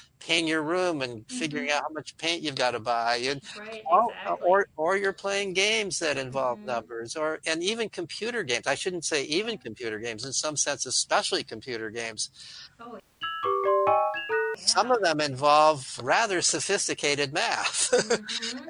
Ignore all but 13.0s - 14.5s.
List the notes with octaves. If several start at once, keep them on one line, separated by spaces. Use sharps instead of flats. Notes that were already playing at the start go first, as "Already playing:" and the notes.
E6 G#6 F7 F#7
G4 B4 C#6 D6
G4 D5 C6
D#5 G5 G#5 C#6 E6 D#7
G#6 E7 F7
A4 A#5 D#6 F#6 A#6 E7